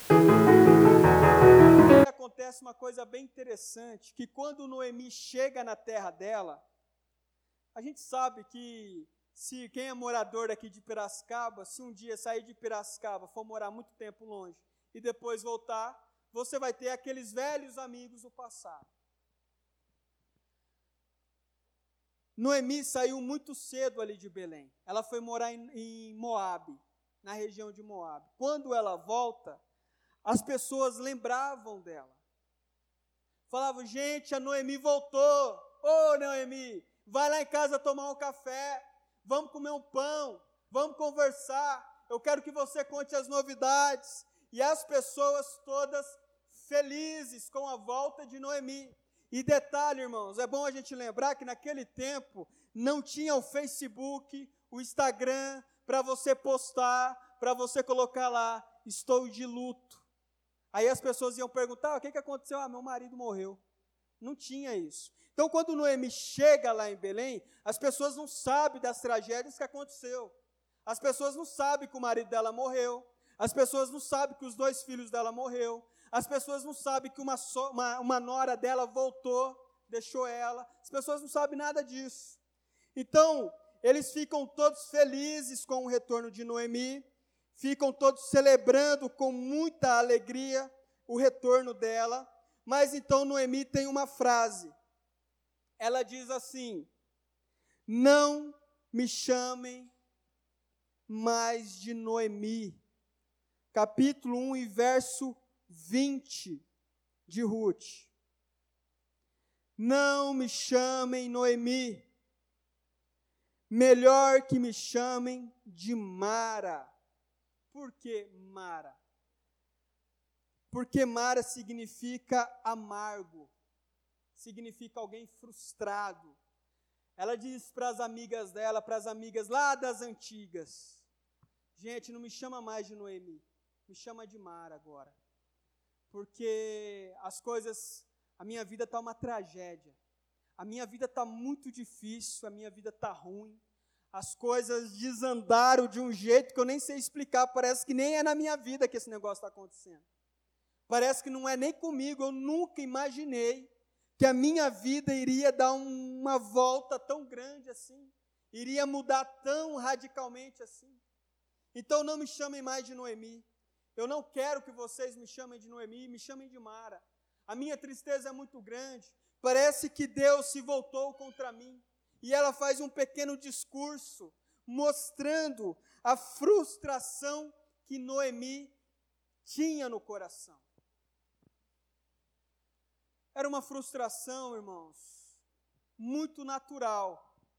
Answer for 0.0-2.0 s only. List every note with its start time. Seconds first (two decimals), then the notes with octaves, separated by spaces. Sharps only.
0.10 E3 G#4
0.28 A2 G#4
0.47 A2 F#4
0.66 E3 G#4
0.85 B2 A4
1.04 E2
1.22 E2 G#4
1.41 B2 F#4
1.59 E3 E4
1.78 G#2
1.89 C#4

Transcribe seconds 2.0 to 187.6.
acontece uma coisa bem interessante, que quando Noemi chega na terra dela, a gente sabe que se quem é morador aqui de Piracicaba, se um dia sair de Piracicaba, for morar muito tempo longe e depois voltar, você vai ter aqueles velhos amigos do passado. Noemi saiu muito cedo ali de Belém. Ela foi morar em, em Moabe, na região de Moabe. Quando ela volta, as pessoas lembravam dela. Falavam, gente, a Noemi voltou. Ô oh, Noemi, vai lá em casa tomar um café, vamos comer um pão, vamos conversar. Eu quero que você conte as novidades. E as pessoas todas felizes com a volta de Noemi. E detalhe, irmãos, é bom a gente lembrar que naquele tempo não tinha o Facebook, o Instagram, para você postar, para você colocar lá, estou de luto. Aí as pessoas iam perguntar: ah, o que, que aconteceu? Ah, meu marido morreu. Não tinha isso. Então, quando Noemi chega lá em Belém, as pessoas não sabem das tragédias que aconteceu. As pessoas não sabem que o marido dela morreu. As pessoas não sabem que os dois filhos dela morreu. As pessoas não sabem que uma, so, uma, uma nora dela voltou, deixou ela. As pessoas não sabem nada disso. Então, eles ficam todos felizes com o retorno de Noemi ficam todos celebrando com muita alegria o retorno dela. Mas então Noemi tem uma frase. Ela diz assim: Não me chamem mais de Noemi. Capítulo 1 e verso 20 de Ruth. Não me chamem Noemi. Melhor que me chamem de Mara por que Mara? Porque Mara significa amargo, significa alguém frustrado. Ela diz para as amigas dela, para as amigas lá das antigas: Gente, não me chama mais de Noemi, me chama de Mara agora. Porque as coisas, a minha vida está uma tragédia. A minha vida está muito difícil, a minha vida está ruim as coisas desandaram de um jeito que eu nem sei explicar. Parece que nem é na minha vida que esse negócio está acontecendo. Parece que não é nem comigo. Eu nunca imaginei que a minha vida iria dar uma volta tão grande assim, iria mudar tão radicalmente assim. Então não me chamem mais de Noemi. Eu não quero que vocês me chamem de Noemi, me chamem de Mara. A minha tristeza é muito grande. Parece que Deus se voltou contra mim e ela faz um pequeno discurso mostrando a frustração que Noemi tinha no coração. Era uma frustração, irmãos, muito natural